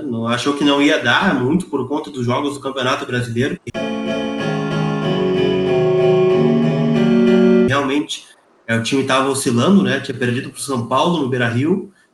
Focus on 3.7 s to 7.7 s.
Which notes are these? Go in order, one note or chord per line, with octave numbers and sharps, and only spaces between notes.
F3 A3 C#4
F3 A3 C#4
D#3 G#3 C#4 F4
D#3 G#3 C#4 F4
E2 C#3 F#3 B3
E2 C#3 F#3 B3
C3 D#3 F#3
C3 D#3 F#3
D#2 C#3 E3
D#2 C#3 E3
F#3 A#3 D4 G4
F#3 A#3 D4 G4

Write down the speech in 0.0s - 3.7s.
Não achou que não ia dar muito por conta dos jogos do Campeonato Brasileiro, que